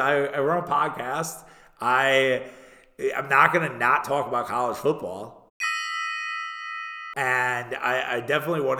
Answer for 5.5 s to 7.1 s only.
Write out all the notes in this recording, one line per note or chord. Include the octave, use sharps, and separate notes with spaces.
D#6 E6 A#6 B6 D#7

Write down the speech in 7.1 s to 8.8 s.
and I, I definitely want